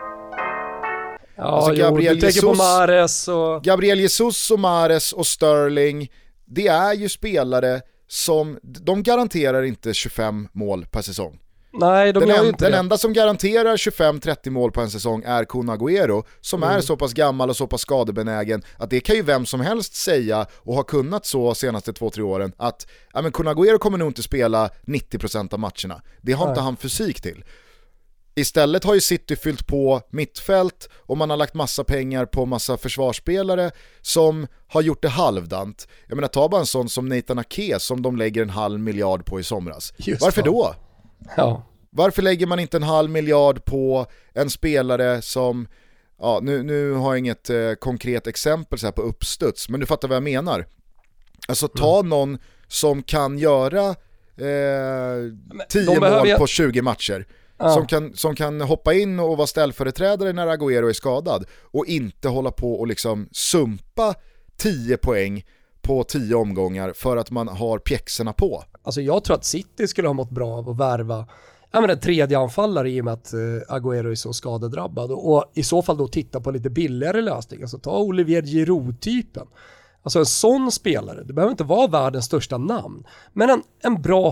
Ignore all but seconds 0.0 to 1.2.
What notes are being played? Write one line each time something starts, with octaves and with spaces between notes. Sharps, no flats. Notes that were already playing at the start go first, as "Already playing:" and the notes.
Already playing: A2 C5 D#5
F#5
D3 F#3 A3 C5 D#5
F#4 A4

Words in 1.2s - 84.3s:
Ja, alltså Gabriel, jo, Jesus, på Mares och... Gabriel Jesus och Mares och Sterling, det är ju spelare som, de garanterar inte 25 mål per säsong. Nej, de den, gör en, inte den det. enda som garanterar 25-30 mål på en säsong är Kun Agüero, som mm. är så pass gammal och så pass skadebenägen att det kan ju vem som helst säga och har kunnat så senaste 2-3 åren att ja, men Kun Agüero kommer nog inte spela 90% av matcherna. Det har Nej. inte han fysik till. Istället har ju City fyllt på mittfält och man har lagt massa pengar på massa försvarsspelare som har gjort det halvdant. Jag menar ta bara en sån som Nathan Ake som de lägger en halv miljard på i somras. Just Varför då? Ja. Varför lägger man inte en halv miljard på en spelare som, ja nu, nu har jag inget eh, konkret exempel så här på uppstuds, men du fattar vad jag menar. Alltså ta mm. någon som kan göra eh, 10 mål på 20 matcher ja. som, kan, som kan hoppa in och vara ställföreträdare när Agüero är skadad och inte hålla på och liksom sumpa 10 poäng på 10 omgångar för att man har pjäxorna på. Alltså jag tror att City skulle ha mått bra av att värva ja, men en tredje anfallare i och med att uh, Agüero är så skadedrabbad och i så fall då titta på lite billigare lösningar. Alltså ta Olivier Giroud-typen. Alltså en sån spelare, det behöver inte vara världens största namn, men en, en bra